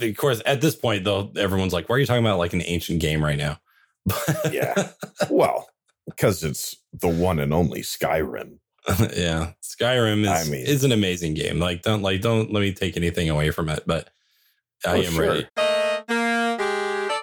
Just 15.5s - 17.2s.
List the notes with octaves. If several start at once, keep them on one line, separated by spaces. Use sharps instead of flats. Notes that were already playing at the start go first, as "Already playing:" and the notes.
A3 A#3 D#5
A#3
G#3 G4
A4 D5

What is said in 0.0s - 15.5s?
of course, at this point, though, everyone's like, "Why are you talking about like an ancient game right now?" yeah, well, because it's the one and only Skyrim. yeah, Skyrim is I mean, is an amazing game. Like, don't like don't let me take anything away from it, but I oh, am sure. ready.